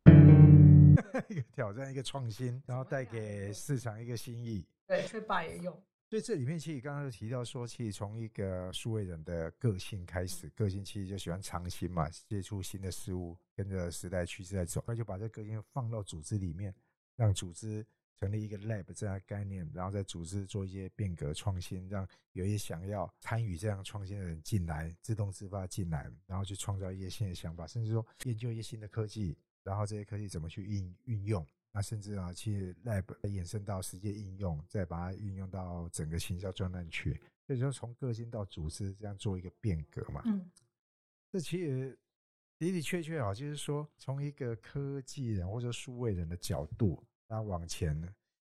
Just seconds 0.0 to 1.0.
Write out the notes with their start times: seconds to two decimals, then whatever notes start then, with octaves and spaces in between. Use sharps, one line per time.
0.06 F#2 D3 E3
0.28 D#3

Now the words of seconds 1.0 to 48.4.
一个挑战，一个创新，然后带给市场一个新意。对，吹爸也用，所以这里面其实刚刚有提到说，其实从一个数位人的个性开始，个性其实就喜欢尝新嘛，接触新的事物，跟着时代趋势在走，那就把这个性放到组织里面，让组织 成立一个 lab 这样的概念，然后在组织做一些变革创新，让有一些想要参与这样创新的人进来，自动自发进来，然后去创造一些新的想法，甚至说研究一些新的科技，然后这些科技怎么去运运用。那甚至啊，去 lab 衍生到实际应用，再把它运用到整个行销专栏去，所以说从个性到组织这样做一个变革嘛。嗯，这其实的的确确啊，就是说从一个科技人或者数位人的角度，那往前呢，